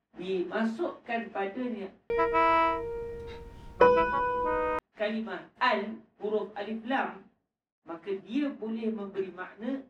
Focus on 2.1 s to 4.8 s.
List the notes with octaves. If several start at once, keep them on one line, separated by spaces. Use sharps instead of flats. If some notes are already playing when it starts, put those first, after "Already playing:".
Already playing: A#4
E4
E4
F#3 B4
E4
C#4
D#4